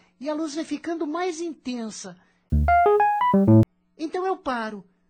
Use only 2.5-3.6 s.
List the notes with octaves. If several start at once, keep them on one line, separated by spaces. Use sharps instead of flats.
D2
F5
G#4
G#5
B5
G3
A2